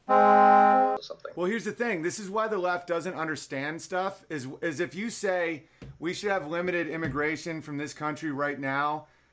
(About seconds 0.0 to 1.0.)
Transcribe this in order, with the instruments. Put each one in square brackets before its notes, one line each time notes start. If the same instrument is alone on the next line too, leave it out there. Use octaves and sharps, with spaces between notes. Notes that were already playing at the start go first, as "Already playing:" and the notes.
[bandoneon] G#3 C4